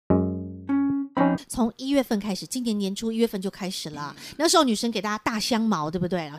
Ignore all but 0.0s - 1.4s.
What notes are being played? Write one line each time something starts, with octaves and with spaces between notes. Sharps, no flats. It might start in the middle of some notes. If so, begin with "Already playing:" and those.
F#2 G#3
C#4
F2 C4 C#4 D#4 B5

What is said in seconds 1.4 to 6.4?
从一月份开始，今年年初一月份就开始了。那时候女神给大家大香毛，对不对，老师？